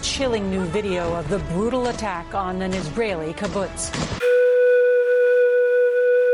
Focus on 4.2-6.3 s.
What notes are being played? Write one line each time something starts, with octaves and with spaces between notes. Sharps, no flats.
B4